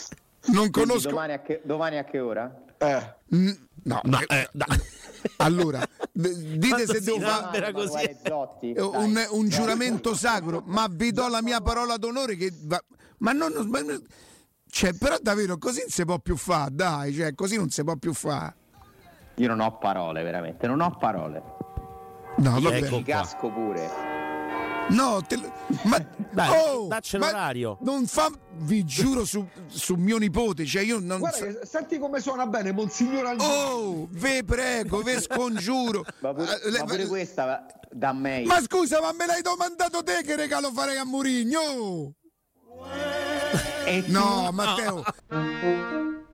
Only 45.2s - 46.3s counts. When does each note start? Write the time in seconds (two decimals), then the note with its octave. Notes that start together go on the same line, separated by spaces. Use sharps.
45.31 D#3 A#3 A#4
45.62 F3
45.91 D#4